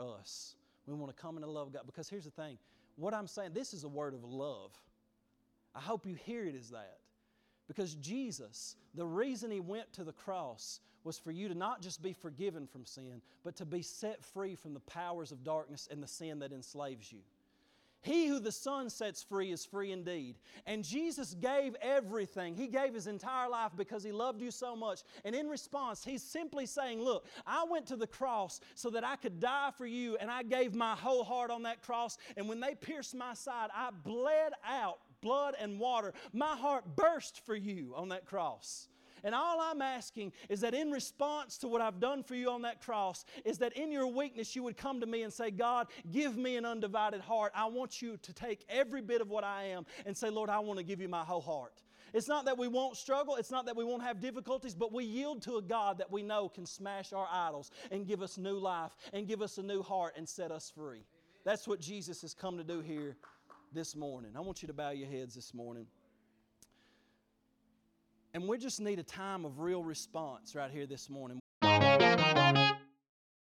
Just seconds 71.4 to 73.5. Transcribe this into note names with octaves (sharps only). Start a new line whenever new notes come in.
G#2 D#4
C#3 C#4
F3 A#3
D#3 D#4
C#3 F4
G#4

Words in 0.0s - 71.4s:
us. We want to come into the love of God. Because here's the thing what I'm saying, this is a word of love. I hope you hear it as that. Because Jesus, the reason He went to the cross was for you to not just be forgiven from sin, but to be set free from the powers of darkness and the sin that enslaves you. He who the Son sets free is free indeed. And Jesus gave everything. He gave His entire life because He loved you so much. And in response, He's simply saying, Look, I went to the cross so that I could die for you, and I gave my whole heart on that cross. And when they pierced my side, I bled out blood and water. My heart burst for you on that cross. And all I'm asking is that in response to what I've done for you on that cross, is that in your weakness you would come to me and say, God, give me an undivided heart. I want you to take every bit of what I am and say, Lord, I want to give you my whole heart. It's not that we won't struggle, it's not that we won't have difficulties, but we yield to a God that we know can smash our idols and give us new life and give us a new heart and set us free. That's what Jesus has come to do here this morning. I want you to bow your heads this morning. And we just need a time of real response right here this morning.